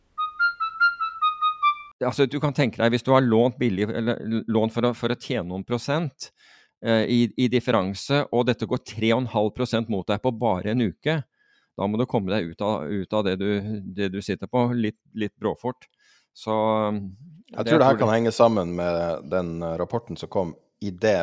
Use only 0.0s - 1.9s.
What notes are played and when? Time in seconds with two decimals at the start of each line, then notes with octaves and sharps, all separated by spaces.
0.18 D#6
0.40 F6
0.60 E6
0.80 F6
1.00 E6
1.22 D#6
1.41 D#6
1.62 D6